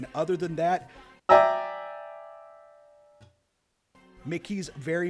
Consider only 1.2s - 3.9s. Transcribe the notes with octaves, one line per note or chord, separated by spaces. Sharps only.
D5 E5 G5 G#5 A#5 E6